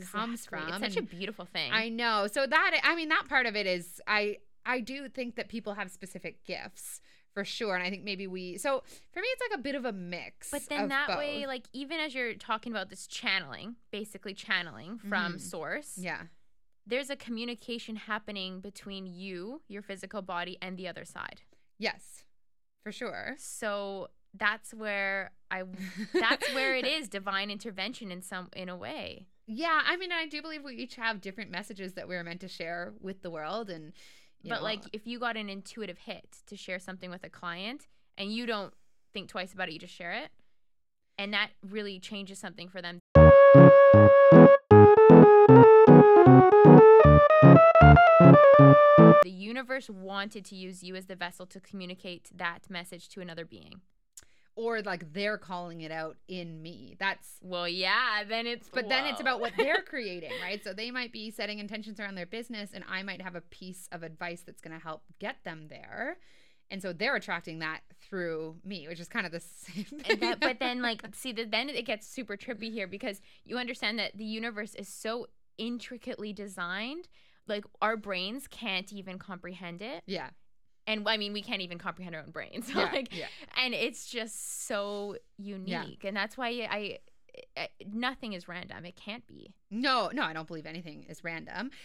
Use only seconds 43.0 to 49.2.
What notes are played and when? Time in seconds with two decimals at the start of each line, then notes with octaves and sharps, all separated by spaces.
43.15 D#2 C#5
43.54 C#3 F3
43.93 G#2
44.32 E3 G#3 B3
44.71 G#2 G#4
44.97 A4
45.10 E3 G#3 B3
45.22 G#4
45.49 C3 A4
45.56 A#4
45.63 A4
45.87 D#3 F#3 B3 G#4
46.16 F4
46.26 C3 F#4
46.52 G#4
46.65 D#3 F#3 B3
46.78 A4
47.00 D#5
47.03 D2 D5
47.30 D#5
47.42 C#3 F3
47.56 E5
47.75 E5
47.81 D2 F5
47.96 F5
48.07 E5
48.20 C#3 F3
48.33 D5
48.43 C#5
48.54 D5
48.59 C#3
48.98 E3 A3